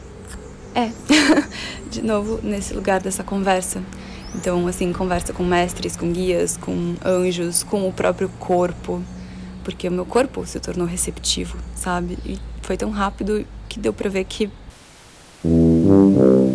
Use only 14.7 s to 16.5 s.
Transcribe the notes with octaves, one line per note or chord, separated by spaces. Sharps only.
E2
G2
C2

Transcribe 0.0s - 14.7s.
é, de novo nesse lugar dessa conversa. Então, assim, conversa com mestres, com guias, com anjos, com o próprio corpo, porque o meu corpo se tornou receptivo, sabe? E foi tão rápido que deu pra ver que,